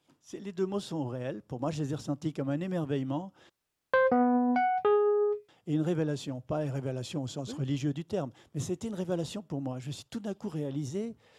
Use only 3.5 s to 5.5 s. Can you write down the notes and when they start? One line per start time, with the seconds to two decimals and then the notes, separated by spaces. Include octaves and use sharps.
3.94 C5
4.12 B3
4.56 F#5
4.85 G#4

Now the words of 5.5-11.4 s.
et une révélation. Pas une révélation au sens religieux du terme, mais c'était une révélation pour moi. Je suis tout d'un coup réalisé